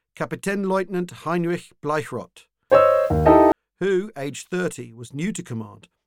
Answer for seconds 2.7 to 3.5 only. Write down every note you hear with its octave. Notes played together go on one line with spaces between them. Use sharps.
C5 C#5 D#5 E6
D#2
D#4 E4 G4 A4 D#5 E5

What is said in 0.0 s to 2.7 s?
Kapitänleutnant Heinrich Bleichrodt,